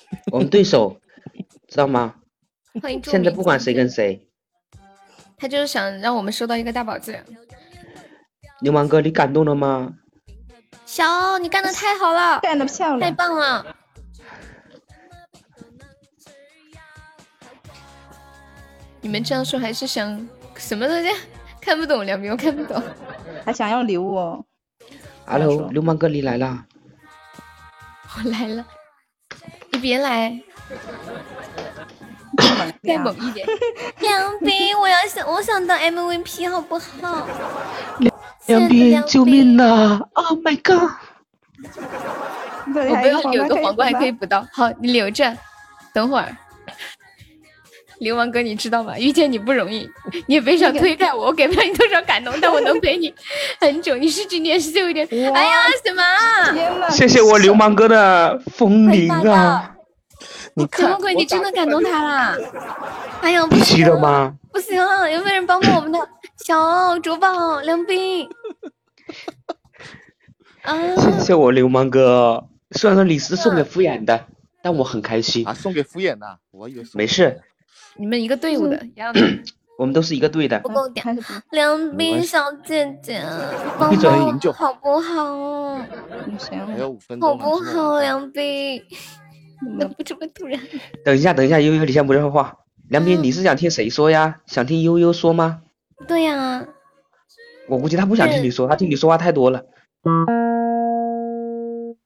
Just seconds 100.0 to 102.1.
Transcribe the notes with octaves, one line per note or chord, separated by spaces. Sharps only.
E3
A#3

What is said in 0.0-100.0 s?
我们对手，知道吗？欢迎现在不管谁跟谁，他就是想让我们收到一个大宝剑。流氓哥，你感动了吗？小，你干的太好了，干的漂亮太！棒了！你们这样说还是想什么东西？看不懂，两边我看不懂。还想要礼物哦？Hello，流氓哥，你来啦！我来了，你别来，再猛一点。梁斌，我要想，我想当 MVP 好不好？梁斌，救命呐！Oh my god！我还有没有有个皇皇冠还可以补。刀，好，你留着，等会儿。流氓哥，你知道吗？遇见你不容易，你也别想推开我，我给不了你多少感动，但我能陪你很久。你是今年是有点，哎呀，什么啊？谢谢我流氓哥的风铃啊！你什么鬼？你真的感动他啦？哎呀，不行了吗？不行，有没有人帮帮我们的小主宝梁斌？啊，谢谢我流氓哥。虽然说你是送给敷衍的，但我很开心啊，。送给敷衍的，我以为没事，你们一个队伍的，一样的，我们都是一个队的不。够点。还是不梁斌小姐姐，帮帮我营救好不好？不行还有五分好不好，梁斌？怎么这么突然？等一下，等一下，悠悠，你先不说话。梁斌，你是想听谁说呀？想听悠悠说吗？对呀、我估计他不想听你说，他听你说话太多了。